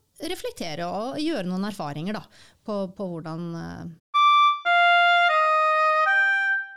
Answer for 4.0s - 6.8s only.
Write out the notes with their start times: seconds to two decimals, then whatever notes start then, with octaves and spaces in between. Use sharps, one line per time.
4.14 D6
4.66 F5
5.29 D#5
6.07 G5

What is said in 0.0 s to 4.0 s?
reflektere og gjøre noen erfaringer da, på, på, hvordan uh,